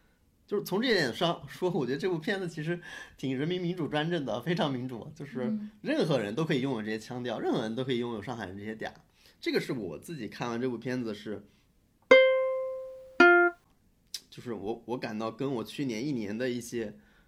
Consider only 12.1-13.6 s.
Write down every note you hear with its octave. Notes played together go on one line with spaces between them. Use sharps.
C5
F4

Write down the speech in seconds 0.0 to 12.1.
就是从这点上说，我觉得这部片子其实挺人民民主专政的，非常民主，就是任何人都可以拥有这些腔调，任何人都可以拥有上海人这些嗲。这个是我自己看完这部片子是，